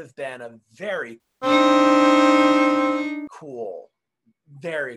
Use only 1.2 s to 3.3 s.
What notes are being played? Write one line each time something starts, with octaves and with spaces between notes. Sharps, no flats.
C4 D4 D#4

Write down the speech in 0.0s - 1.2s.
have been a very